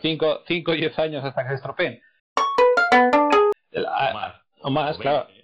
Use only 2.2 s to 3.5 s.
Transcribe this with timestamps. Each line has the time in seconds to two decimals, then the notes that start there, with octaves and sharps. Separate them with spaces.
2.37 C#6
2.58 B4
2.77 F5
2.92 B3
3.13 D4
3.32 G#4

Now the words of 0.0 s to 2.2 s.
¿Qué? ¿5 o 10 años hasta que se estropeen?